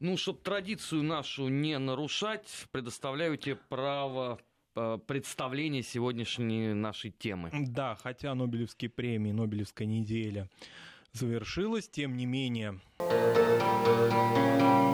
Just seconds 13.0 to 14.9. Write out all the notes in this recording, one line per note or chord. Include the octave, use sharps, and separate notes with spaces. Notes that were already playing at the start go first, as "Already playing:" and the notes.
Already playing: F3 A3
A#2
A#2 A4
G3
A#2
G3
C#3
G3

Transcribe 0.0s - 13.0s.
Ну, чтобы традицию нашу не нарушать, предоставляю тебе право э, представления сегодняшней нашей темы. Да, хотя Нобелевские премии, Нобелевская неделя завершилась, тем не менее